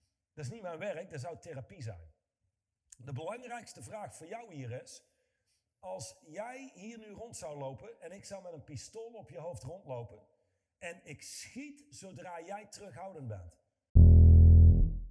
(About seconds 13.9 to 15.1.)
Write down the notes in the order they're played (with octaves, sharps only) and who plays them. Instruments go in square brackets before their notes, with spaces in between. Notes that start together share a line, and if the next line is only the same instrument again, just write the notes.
[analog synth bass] E1 [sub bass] E2